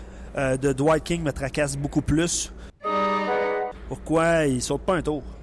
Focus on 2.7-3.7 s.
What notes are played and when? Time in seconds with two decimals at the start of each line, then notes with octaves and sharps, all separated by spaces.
2.84 G3 G#3 D#4 D5 D#6
3.27 G#3 B4 F#5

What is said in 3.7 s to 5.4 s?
Pourquoi? Il saute pas un tour?